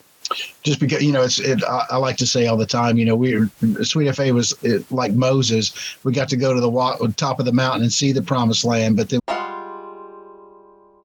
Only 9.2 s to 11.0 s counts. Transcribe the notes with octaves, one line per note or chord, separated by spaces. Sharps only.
G3 G#3 F4 F5 F#5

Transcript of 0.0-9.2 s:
just because you know it's it, I, I, like to say all the time you know we sweet fa was it, like moses we got to go to the top of the mountain and see the promised land but then